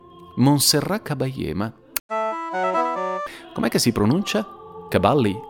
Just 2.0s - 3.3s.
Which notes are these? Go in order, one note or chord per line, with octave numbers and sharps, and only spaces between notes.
A3 E5
E4
F#3 F#5
E5
B3 E4 E5
E5
F#3 D5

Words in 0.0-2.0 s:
Montserrat Caballé, ma